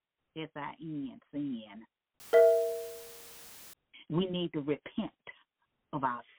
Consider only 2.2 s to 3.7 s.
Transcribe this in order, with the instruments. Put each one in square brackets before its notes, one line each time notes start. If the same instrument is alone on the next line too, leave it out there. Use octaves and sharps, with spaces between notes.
[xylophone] A#4 E5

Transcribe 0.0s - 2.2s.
S-I-N, sin.